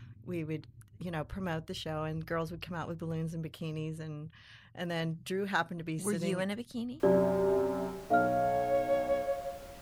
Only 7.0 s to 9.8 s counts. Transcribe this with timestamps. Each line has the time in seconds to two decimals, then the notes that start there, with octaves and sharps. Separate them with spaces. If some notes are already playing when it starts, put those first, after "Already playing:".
7.03 F#2 C3 D5
8.10 B1 C#5 F5 F6